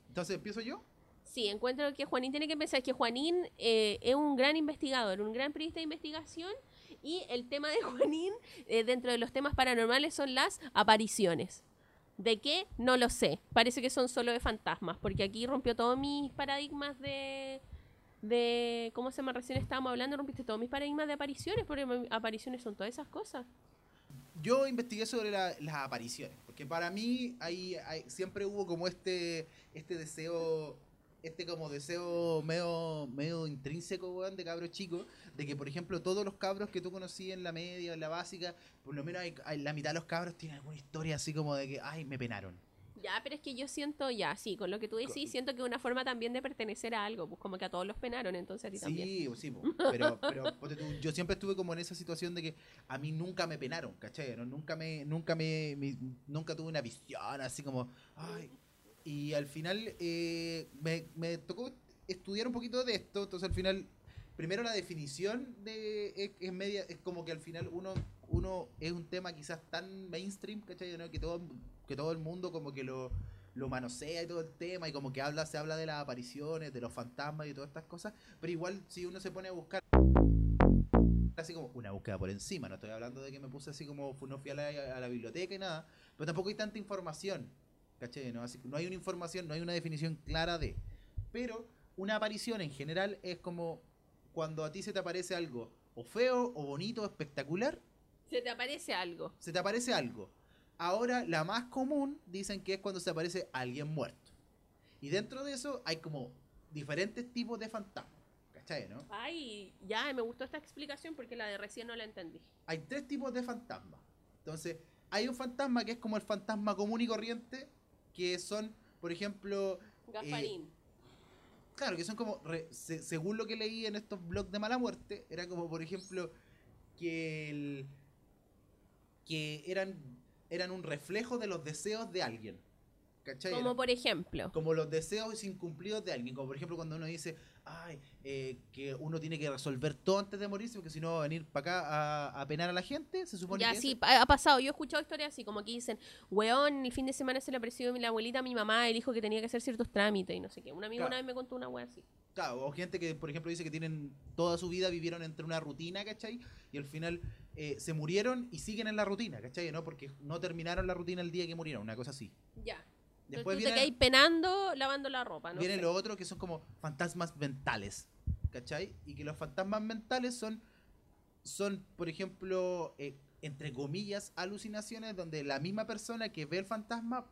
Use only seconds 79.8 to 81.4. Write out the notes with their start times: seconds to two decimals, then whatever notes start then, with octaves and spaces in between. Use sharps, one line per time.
79.93 C2
80.16 A1
80.60 F#1
80.94 A#1